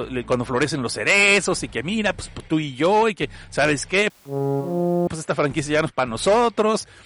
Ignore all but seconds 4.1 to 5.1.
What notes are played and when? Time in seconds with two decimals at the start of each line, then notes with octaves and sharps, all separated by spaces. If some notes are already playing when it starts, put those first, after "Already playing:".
4.28 C#3
4.63 F3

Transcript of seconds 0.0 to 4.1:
cuando florecen los cerezos y que mira, pues, pues tú y yo y que, ¿sabes qué?